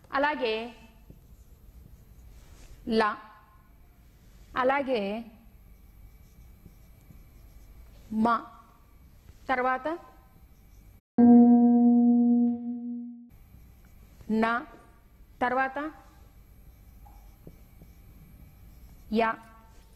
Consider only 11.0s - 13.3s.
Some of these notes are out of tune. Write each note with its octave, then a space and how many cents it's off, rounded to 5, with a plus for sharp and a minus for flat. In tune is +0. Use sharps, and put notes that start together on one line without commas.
A#3 +45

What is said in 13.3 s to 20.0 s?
నా తర్వాత యా